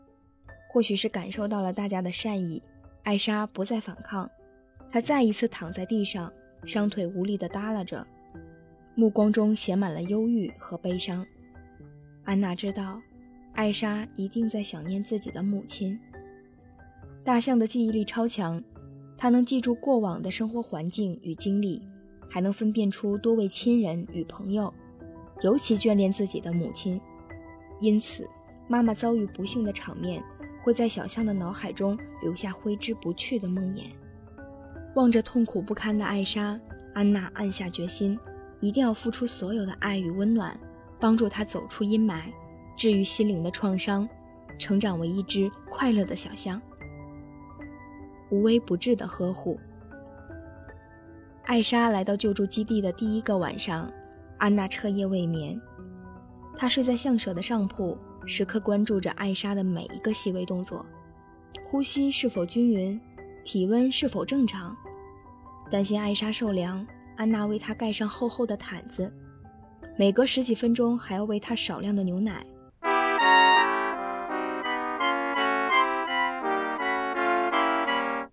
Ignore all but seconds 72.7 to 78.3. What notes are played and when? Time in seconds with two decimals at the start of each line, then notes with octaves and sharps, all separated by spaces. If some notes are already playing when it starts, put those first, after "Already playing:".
72.83 B3 E4 G4
73.19 G#3 C#4 F#4 A#5
73.55 A3 C#4 E4 G4
73.91 G3 C4 F4
74.26 G3 C4 D#4 F#4
74.62 B3 D#4 G4 B5
74.98 A#3 C#4 F4 C6
75.34 A3 C#4 F#4 B5
75.70 C4 E4 G4 C6
76.06 C4 F4 B5
76.42 G3 A#3 D#4 G4
76.78 A3 C#4 F#4 B5
77.14 A3 C#4 F4
77.49 A#3 C#4 E4 G4 C6
77.85 G3 A#3 C#4 B5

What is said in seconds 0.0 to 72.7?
或许是感受到了大家的善意，艾莎不再反抗，他再一次躺在地上，双腿无力地耷拉着。目光中写满了忧郁和悲伤。安娜知道，艾莎一定在想念自己的母亲。大象的记忆力超强，它能记住过往的生活环境与经历，还能分辨出多位亲人与朋友，尤其眷恋自己的母亲。因此，妈妈遭遇不幸的场面，会在小象的脑海中留下挥之不去的梦魇。望着痛苦不堪的艾莎，安娜暗下决心。一定要付出所有的爱与温暖，帮助她走出阴霾，治愈心灵的创伤，成长为一只快乐的小象。无微不至的呵护。艾莎来到救助基地的第一个晚上，安娜彻夜未眠。她睡在相舍的上铺，时刻关注着艾莎的每一个细微动作，呼吸是否均匀，体温是否正常。担心艾莎受凉，安娜为她盖上厚厚的毯子，每隔十几分钟还要喂她少量的牛奶，